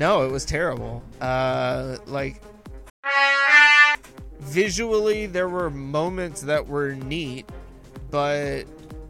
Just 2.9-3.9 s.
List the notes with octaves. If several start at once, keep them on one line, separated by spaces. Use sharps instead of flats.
C#4
D4